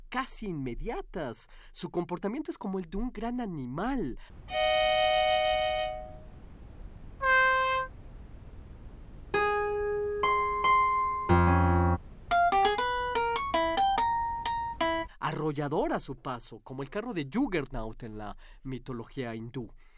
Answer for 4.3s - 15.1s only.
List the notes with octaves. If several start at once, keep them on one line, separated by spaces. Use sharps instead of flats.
D#5 F#5
C5
G#4
C6
C6
F2
C#4
F5
G4
G#4
B4
A#4
C#6
E4
G5
A#5
A#5
E4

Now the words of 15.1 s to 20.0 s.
arrollador a su paso, como el carro de Juggernaut en la mitología hindú.